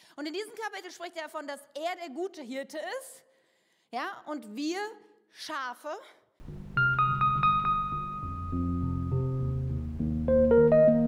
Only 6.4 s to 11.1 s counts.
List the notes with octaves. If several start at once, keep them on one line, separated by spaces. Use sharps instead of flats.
G1
C3 F6
D#6
G1
D#6
G1
D#6
G1 D#6
G1
F2
F2
C3
C3
D#2
D#2
D#2
A#3 C5
A#4
D#3
D#5
A#3